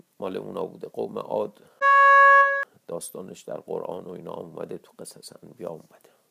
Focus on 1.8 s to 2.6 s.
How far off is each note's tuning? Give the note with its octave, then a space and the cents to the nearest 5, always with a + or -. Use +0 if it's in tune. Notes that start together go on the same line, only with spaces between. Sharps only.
C#5 +5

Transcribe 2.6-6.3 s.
داستانش در قرآن و اینا آمده تو قصص انبیا آمده.